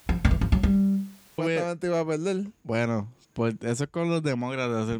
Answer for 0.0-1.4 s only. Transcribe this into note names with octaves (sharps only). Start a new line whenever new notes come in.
F3
D#3
E3
F3
F#3
G3